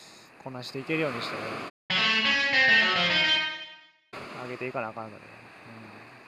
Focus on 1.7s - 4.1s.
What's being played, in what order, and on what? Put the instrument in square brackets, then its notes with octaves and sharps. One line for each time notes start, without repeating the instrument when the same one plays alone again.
[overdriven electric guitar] F#3
A3
C#4
C4
A3
F#3
F3
D#4
D#4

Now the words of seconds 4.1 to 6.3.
上げていかなあかんのでね、